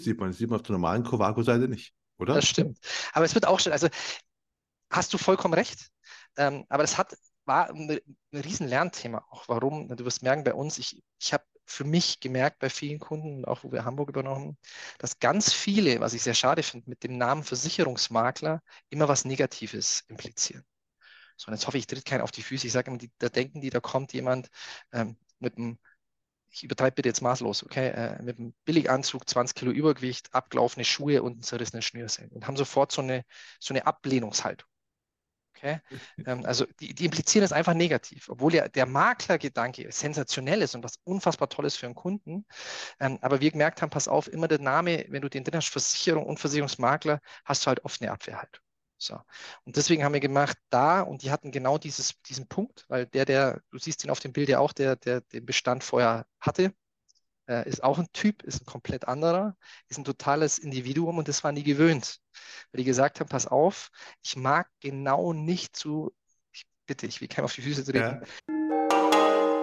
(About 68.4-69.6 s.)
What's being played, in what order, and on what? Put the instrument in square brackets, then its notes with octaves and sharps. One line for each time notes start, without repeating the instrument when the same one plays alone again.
[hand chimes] D#4
A#4 C#5 G5
[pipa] G3 [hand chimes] D#4
[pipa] G#3 [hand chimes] A#4 C#5 G5
[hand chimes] D#4